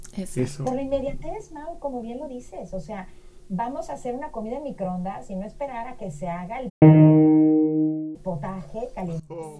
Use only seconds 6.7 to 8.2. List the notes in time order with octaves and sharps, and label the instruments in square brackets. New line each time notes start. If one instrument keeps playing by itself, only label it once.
[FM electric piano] D#3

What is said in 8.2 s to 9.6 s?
potaje caliente Oh.